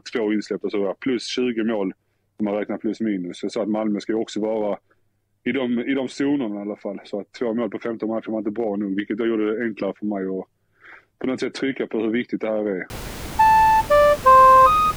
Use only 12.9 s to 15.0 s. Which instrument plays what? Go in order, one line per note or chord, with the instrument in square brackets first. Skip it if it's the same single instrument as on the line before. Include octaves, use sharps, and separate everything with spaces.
[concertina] A5
D5
C5
D#6